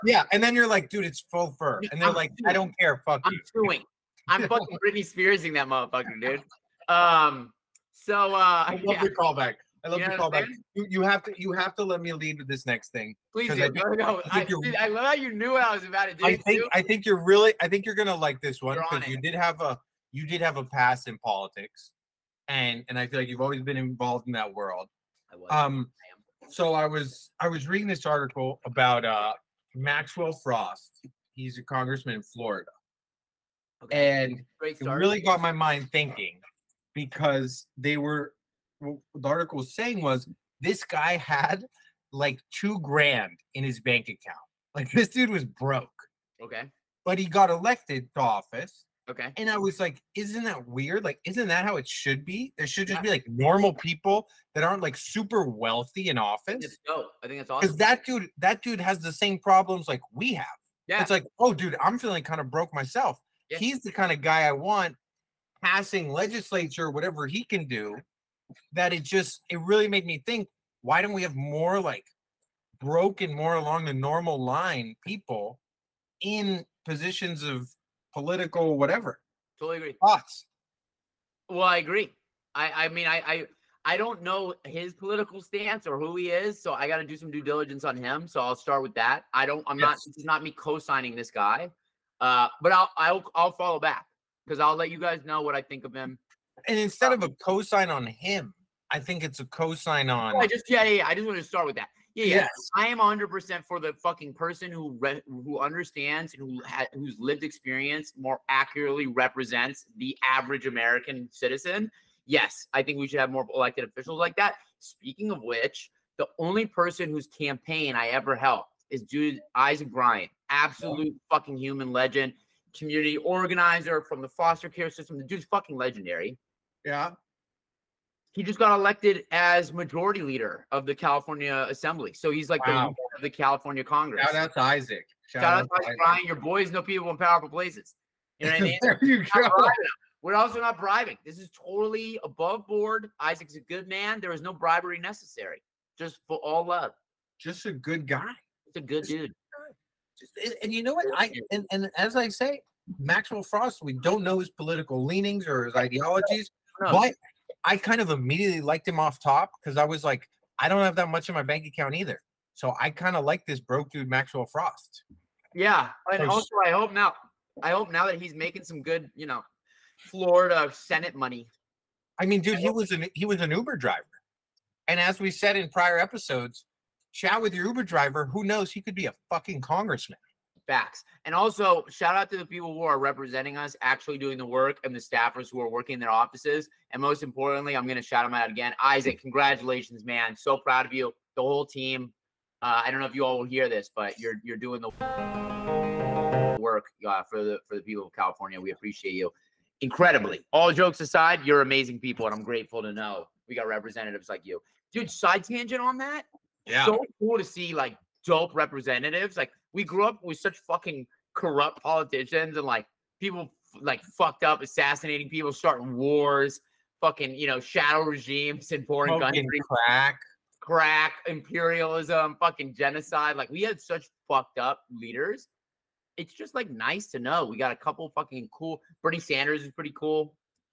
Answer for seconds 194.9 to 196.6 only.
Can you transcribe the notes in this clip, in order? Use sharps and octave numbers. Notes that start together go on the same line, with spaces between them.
C4
G#3
G#3
G#3
D#3
G#3
C3
D#3
C3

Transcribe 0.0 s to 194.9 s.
Yeah, and then you're like, dude, it's faux fur, and they're I'm like, suing. I don't care, fuck I'm you. suing. I'm fucking Britney Spearsing that motherfucker, dude. Um. So uh, I love yeah, your callback. I love You your callback. You, you have to you have to let me lead with this next thing. Please do. I No, no, I I, think I love how you knew what I was about to do. I think too. I think you're really I think you're gonna like this one You're on because you did have a you did have a past in politics, and and I feel like you've always been involved in that world. I was. Um, I am. So I was I was reading this article about uh Maxwell Frost. He's a congressman in Florida, Okay. and it really got my mind thinking because they were what the article was saying was this guy had like two grand in his bank account. Like this dude was broke, Okay. but he got elected to office. Okay. And I was like, isn't that weird? Like, isn't that how it should be? There should just be like normal people that aren't like super wealthy in office. It's dope. I think it's Because awesome. that dude, that dude has the same problems like we have. yeah. It's like, oh, dude, I'm feeling kind of broke myself. Yeah. He's the kind of guy I want passing legislature, whatever he can do. That it just, it really made me think, why don't we have more like broken, more along the normal line people in positions of political whatever? totally agree. Thoughts? Well, I agree. I I mean I I I don't know his political stance or who he is, so I got to do some due diligence on him. So I'll start with that. I don't. I'm not. Yes. This is not me co-signing this guy, uh, but I'll I'll I'll follow back because I'll let you guys know what I think of him. And instead of a co-sign on him, I think it's a co-sign on. I just yeah yeah. yeah, I just want to start with that. Yeah, yeah. Yes. I am 100% for the fucking person who re- who understands and who ha- whose lived experience more accurately represents the average American citizen. yes, I think we should have more elected officials like that. Speaking of which, the only person whose campaign I ever helped is dude Isaac Bryan, absolute fucking human legend, community organizer from the foster care system. The dude's fucking legendary. Yeah. He just got elected as majority leader of the California Assembly. So he's like the Wow. of the California Congress. Shout out to Isaac. Shout out to Isaac. Your boys know people in powerful places. You know what I mean? there you We're go. not bribing him. We're also not bribing. This is totally above board. Isaac's a good man. There is no bribery necessary. Just for all love. Just a good guy. It's a good dude. Just- and, and you know what? I and, and as I say, Maxwell Frost, we don't know his political leanings or his ideologies, No, but I kind of immediately liked him off top because I was like, I don't have that much in my bank account either. So I kind of like this broke dude Maxwell Frost. Yeah, and also I hope now, I hope now that he's making some good, you know, Florida Senate money. I mean, dude, he was an he was an Uber driver. And as we said in prior episodes, chat with your Uber driver, who knows, he could be a fucking congressman. Facts. And also, shout out to the people who are representing us, actually doing the work, and the staffers who are working in their offices. And most importantly, I'm going to shout them out again. Isaac, congratulations, man. So proud of you. The whole team. Uh, I don't know if you all will hear this, but you're you're doing the